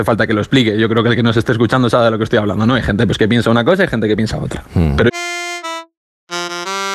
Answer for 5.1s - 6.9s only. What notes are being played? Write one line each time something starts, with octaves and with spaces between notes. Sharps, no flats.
F4
E4
F3
F3
G3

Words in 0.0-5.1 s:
falta que lo explique. Yo creo que el que nos esté escuchando sabe de lo que estoy hablando, ¿no? Hay gente pues, que piensa una cosa y gente que piensa otra. Mm. Pero